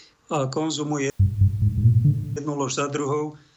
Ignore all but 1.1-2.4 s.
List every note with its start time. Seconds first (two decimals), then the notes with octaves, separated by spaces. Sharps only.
1.19 G2
1.41 G2
1.62 G#2
1.77 G#2
1.83 A#2
2.05 D3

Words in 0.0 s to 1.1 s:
a konzumuje